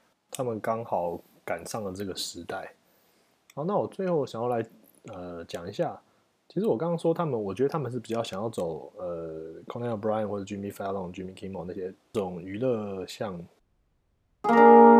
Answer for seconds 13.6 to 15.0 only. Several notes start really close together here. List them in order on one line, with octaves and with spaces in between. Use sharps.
G#4 A#3 A#4 D4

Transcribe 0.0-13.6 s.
他们刚好赶上了这个时代。好，那我最后想要来呃讲一下，其实我刚刚说他们，我觉得他们是比较想要走呃 Conan O'Brien 或者 Jimmy Fallon、Jimmy Kimmel 那些这种娱乐项目，